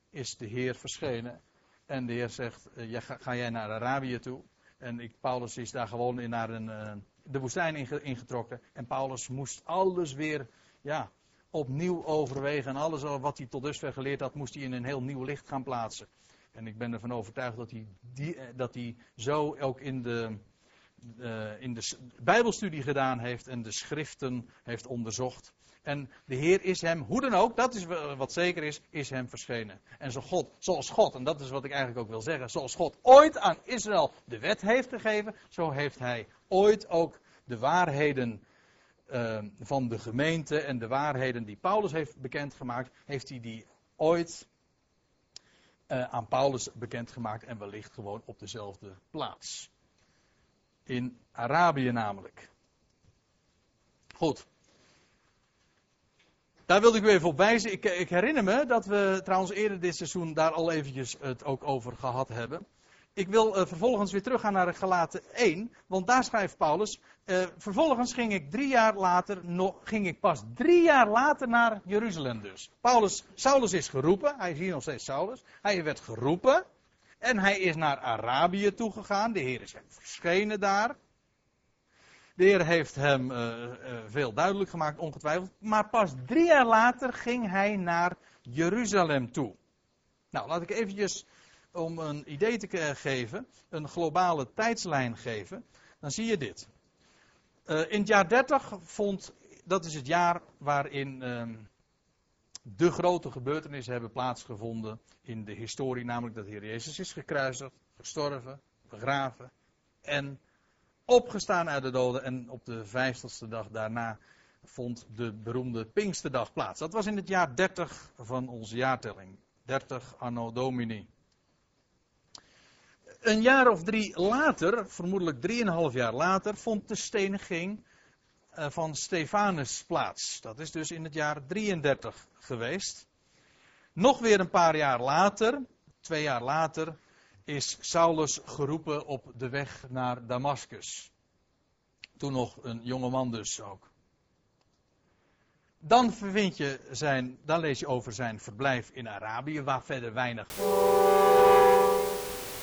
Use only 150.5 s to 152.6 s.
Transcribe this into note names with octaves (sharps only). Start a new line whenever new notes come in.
G3 G#4 B4